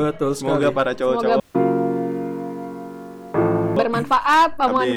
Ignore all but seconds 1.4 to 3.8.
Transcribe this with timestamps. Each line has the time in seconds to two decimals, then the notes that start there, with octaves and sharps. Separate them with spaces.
1.55 C#3 F#3 A#3 F4
3.34 A1 A2 F3